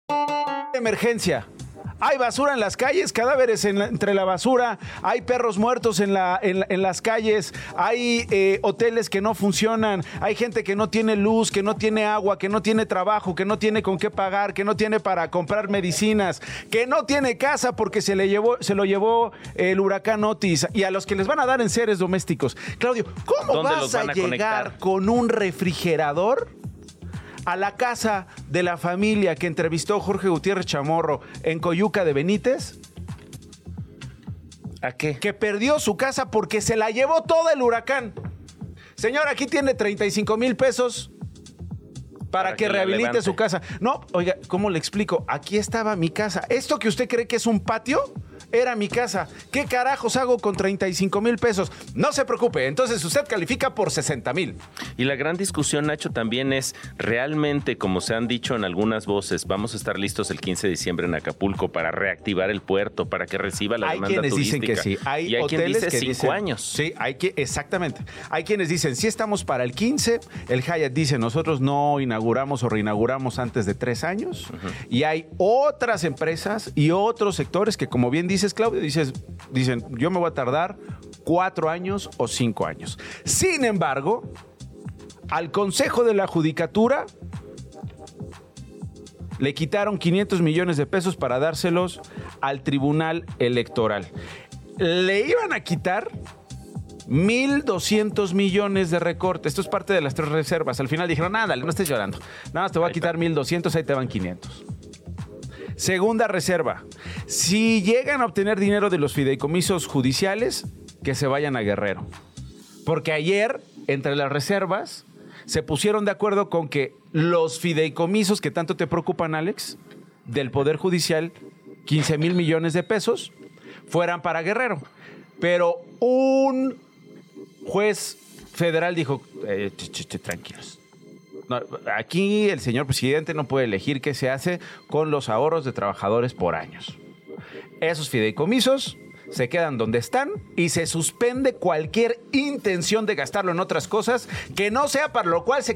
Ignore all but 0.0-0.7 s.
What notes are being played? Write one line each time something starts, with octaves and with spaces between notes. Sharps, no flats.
D4
D4
C#4